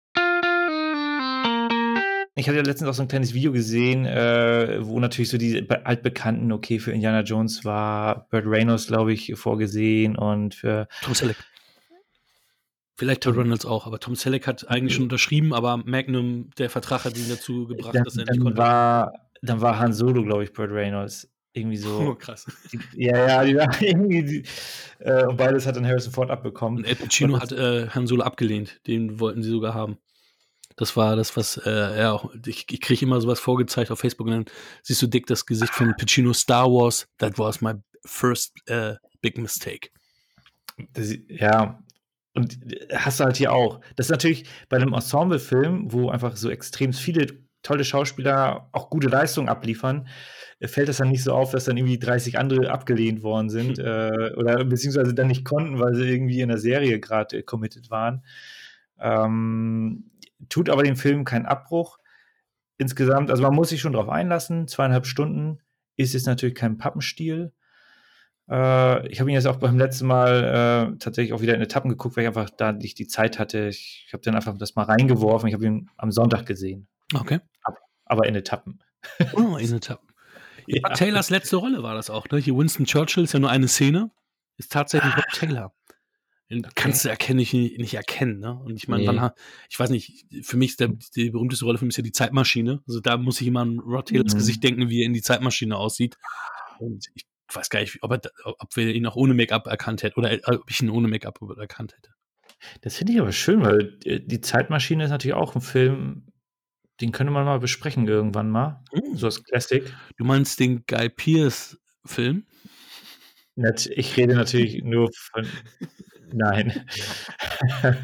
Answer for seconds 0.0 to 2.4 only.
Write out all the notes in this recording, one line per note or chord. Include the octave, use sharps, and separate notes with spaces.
F4
F4
D#4
D4
C4
A#3
A#3
G4